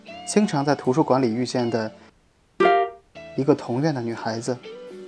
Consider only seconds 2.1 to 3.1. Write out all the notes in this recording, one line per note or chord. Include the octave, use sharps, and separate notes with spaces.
G4 A#4 F5